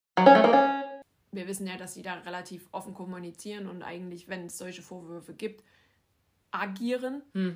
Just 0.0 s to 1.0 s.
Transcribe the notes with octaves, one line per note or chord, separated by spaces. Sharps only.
F#3
C#4
A3
A#3
C#4